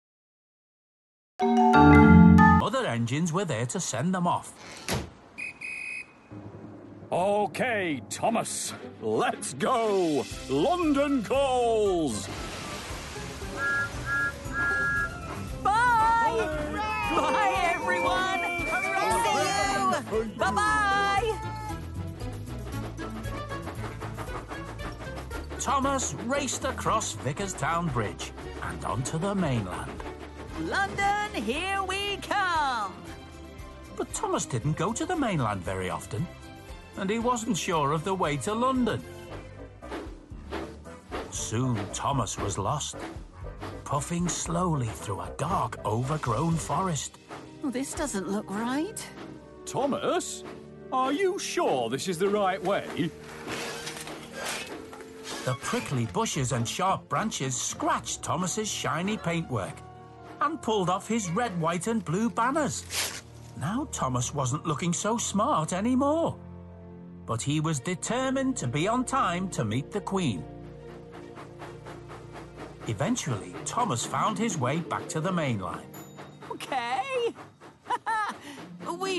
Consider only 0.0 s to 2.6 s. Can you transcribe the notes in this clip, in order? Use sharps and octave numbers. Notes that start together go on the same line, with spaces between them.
A#3 G4 F#5
F#5 A5
E2 D#3 D4 A4 A5 F6
F2 A3 F6
F3
G#5 A5 D#6 A6